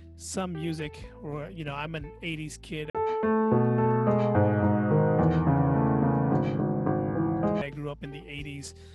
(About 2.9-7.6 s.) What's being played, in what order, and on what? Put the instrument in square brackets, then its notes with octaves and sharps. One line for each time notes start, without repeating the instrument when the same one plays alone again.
[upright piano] A4
A3
B2
A4
G#3
G#2
G#2
D#3
E2
C#3
A3
C#3
G#1
G#1
G#1
E3
G#3